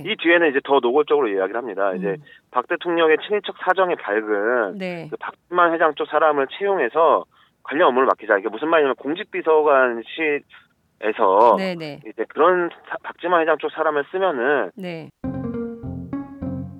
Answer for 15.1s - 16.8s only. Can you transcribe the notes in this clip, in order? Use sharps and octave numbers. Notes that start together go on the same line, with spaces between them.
F#2 C#3 C4
C4
A#3
A#3
F2 C3
C#4
F#2 C#3 C4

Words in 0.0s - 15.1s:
이 뒤에는 이제 더 노골적으로 이야기를 합니다. 음. 이제 박 대통령의 친인척 사정에 밝은 네. 그 박지만 회장 쪽 사람을 채용해서 관련 업무를 맡기자. 이게 무슨 말이냐면 공직비서관시 에서 네네. 이제 그런 사, 박지만 회장 쪽 사람을 쓰면은 네.